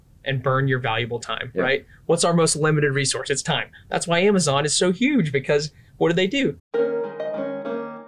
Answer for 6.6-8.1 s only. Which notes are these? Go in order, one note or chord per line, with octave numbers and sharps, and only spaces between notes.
D#3 A#3 C#4 A#4
D#3 G#3
D#5
D#3 G#3 C#4
D#3 A#3 C#4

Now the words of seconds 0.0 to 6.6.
and burn your valuable time? Yeah. Right. What's our most limited resource? It's time. That's why Amazon is so huge because what do they do?